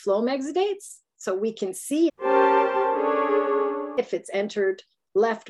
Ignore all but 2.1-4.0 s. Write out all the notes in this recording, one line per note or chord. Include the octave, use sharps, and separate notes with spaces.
C#4 G4 A#4 C5 G5 A5
C#4 D4 G#4 A4 C#5